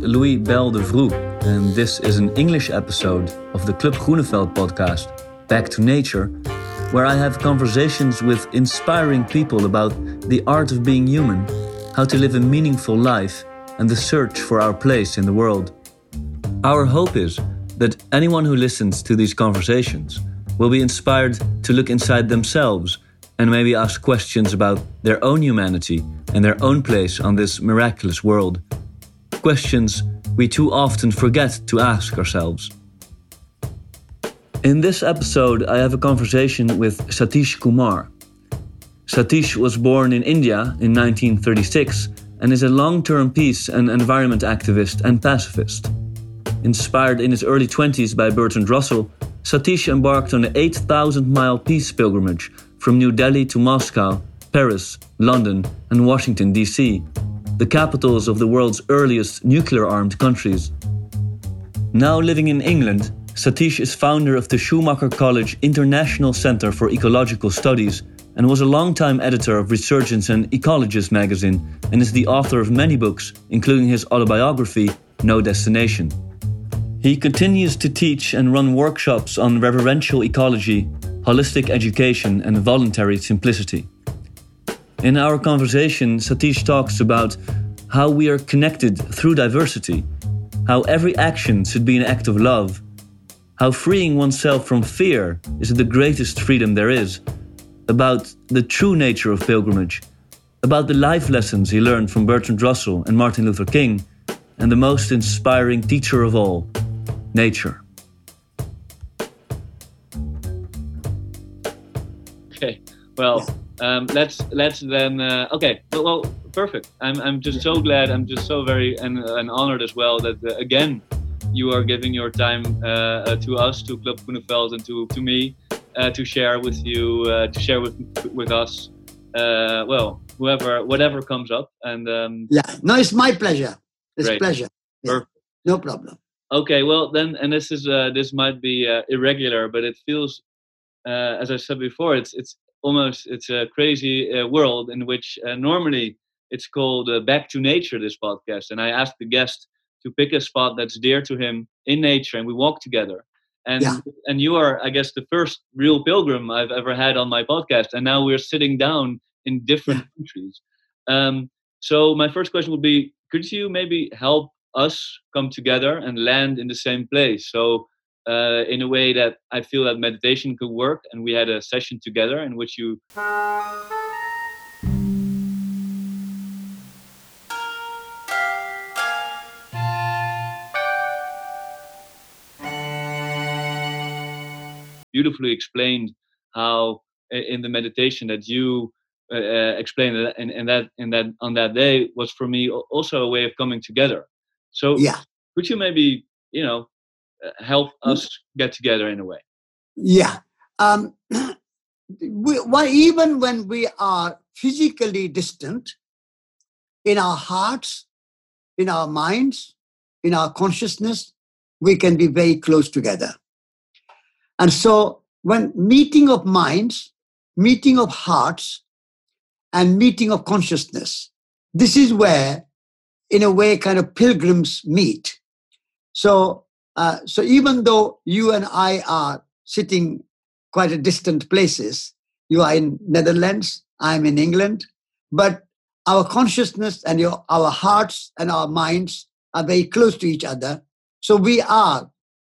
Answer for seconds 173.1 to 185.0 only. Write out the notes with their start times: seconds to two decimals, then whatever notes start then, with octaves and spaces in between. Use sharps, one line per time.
173.16 G#3
173.59 D#6
173.90 A4
174.12 A#5
174.83 C3 G3
177.50 A#4
178.28 G4 F5
178.96 A#3 F5 G#5
179.73 A#2 F4 A5
180.74 D5 F#5 G5
182.60 D3 F#5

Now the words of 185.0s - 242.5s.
beautifully explained how in the meditation that you uh, uh explained and, and that and that on that day was for me also a way of coming together. So yeah, could you maybe you know uh, help mm. us get together in a way? Yeah. Um, we, well, even when we are physically distant, in our hearts, in our minds, in our consciousness, we can be very close together. And so, when meeting of minds, meeting of hearts, and meeting of consciousness, this is where, in a way, kind of pilgrims meet. So, uh, so even though you and I are sitting quite a distant places, you are in Netherlands, I'm in England, but our consciousness and your, our hearts and our minds are very close to each other. So we are,